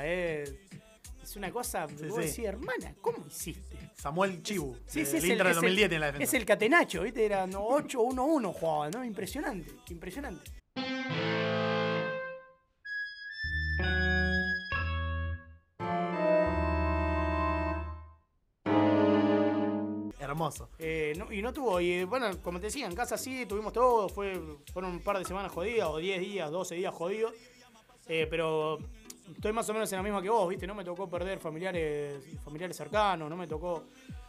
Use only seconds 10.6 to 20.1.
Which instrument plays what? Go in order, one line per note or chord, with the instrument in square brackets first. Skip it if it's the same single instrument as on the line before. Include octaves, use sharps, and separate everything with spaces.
[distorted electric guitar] C4
[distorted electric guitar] E3 A3 [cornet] C5
[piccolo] G#6
A6
[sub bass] D#2
[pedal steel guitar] F#3 F#5 [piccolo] G#6
[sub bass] E2 [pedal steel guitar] C#5 E6
[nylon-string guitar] F3 F#3 [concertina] A4 D5 C6 [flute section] F5
[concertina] D#4 E4 A5 [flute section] B4 D#5
[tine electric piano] D#2 [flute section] C6
[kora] G#2 A3 [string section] G#3 D4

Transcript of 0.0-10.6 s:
Es, es una cosa. Sí, vos sí. decís, hermana, ¿cómo hiciste? Samuel Chibu. Sí, sí, es el, Inter del es el- 2010 tiene la defensa. es el catenacho, ¿viste? Era no, 8-1-1 jugaba, ¿no? Impresionante, impresionante.